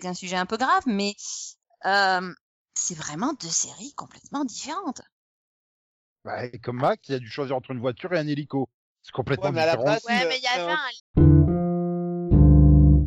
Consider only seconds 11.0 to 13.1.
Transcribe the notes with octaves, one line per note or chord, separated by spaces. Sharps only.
E2 D3 E3
F3
C#2 G2 D3 F3